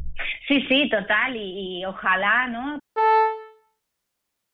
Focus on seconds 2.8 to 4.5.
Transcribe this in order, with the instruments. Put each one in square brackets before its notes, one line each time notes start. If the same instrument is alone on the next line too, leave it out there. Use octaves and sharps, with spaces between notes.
[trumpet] A4